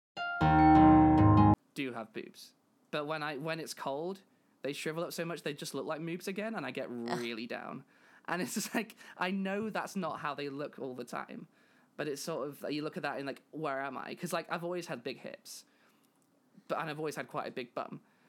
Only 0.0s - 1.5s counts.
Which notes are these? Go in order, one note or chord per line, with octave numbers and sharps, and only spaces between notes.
F5
D#2
C#7
B1
G#2
G#3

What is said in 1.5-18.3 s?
do have boobs, but when I when it's cold, they shrivel up so much they just look like moobs again, and I get really down. And it's just like I know that's not how they look all the time, but it's sort of you look at that and like where am I? Because like I've always had big hips, but and I've always had quite a big bum,